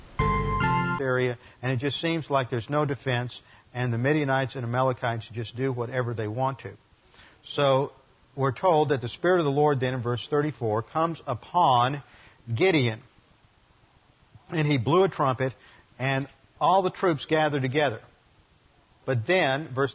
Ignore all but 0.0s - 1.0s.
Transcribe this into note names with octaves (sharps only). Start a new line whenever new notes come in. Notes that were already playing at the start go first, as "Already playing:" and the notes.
G1 A#2 C#3 A4 C6
C3 F3 A5 C6 F6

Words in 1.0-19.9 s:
area, and it just seems like there's no defense, and the Midianites and Amalekites just do whatever they want to. So we're told that the Spirit of the Lord then in verse 34 comes upon Gideon. And he blew a trumpet and all the troops gathered together. But then, verse